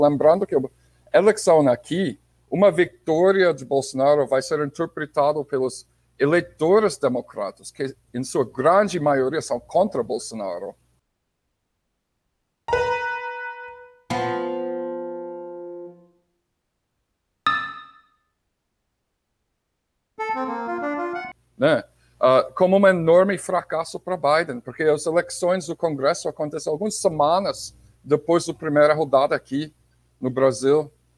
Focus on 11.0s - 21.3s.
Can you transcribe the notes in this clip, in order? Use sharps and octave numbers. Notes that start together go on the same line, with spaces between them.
B4 A#5
F3 B3
D#6 E6 A6
A4
C4
A#3
F4
D4
F4
F#5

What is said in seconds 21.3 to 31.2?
né? uh, como um enorme fracasso para Biden, porque as eleições do Congresso acontecem algumas semanas depois da primeira rodada aqui no Brasil,